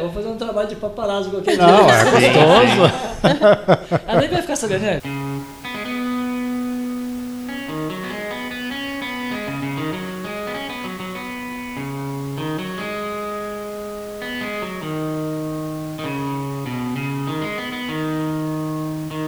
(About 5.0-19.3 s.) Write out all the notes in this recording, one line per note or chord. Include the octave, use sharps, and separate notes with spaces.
C#3
B3
G#3
B3
C#4
D#3
F#3
B3
G#3
B3
B3
C#4
B3
G#3
C#3
C#3
D#3
F#3
G#3
B3
C#4
B3
F#3
F#3
B3
C#3
D#3
F#3
G#3
B3
G#3
F#3
D#3
D#3
C#3
B2
C#3
D#3
G#3
B3
B3
D#3
D#3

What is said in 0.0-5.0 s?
Vou fazer um trabalho de paparazzo qualquer dia. Não, é gostoso. Ela nem vai ficar sabendo, né?